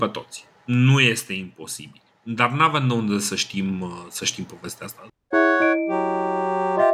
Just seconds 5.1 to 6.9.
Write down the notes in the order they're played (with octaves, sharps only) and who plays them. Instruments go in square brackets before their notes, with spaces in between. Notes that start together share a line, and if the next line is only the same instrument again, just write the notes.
[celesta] E4 G#4 E5 [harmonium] C#5 F#5
[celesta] E4 D#5 D7
[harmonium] F#3 G4
[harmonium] F4 G4 [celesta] D#5 E5